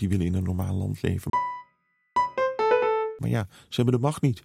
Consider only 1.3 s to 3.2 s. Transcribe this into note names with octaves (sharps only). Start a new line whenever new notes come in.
B5
B5
C5
A4
B4
A4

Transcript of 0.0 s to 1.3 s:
Die willen in een normaal land leven.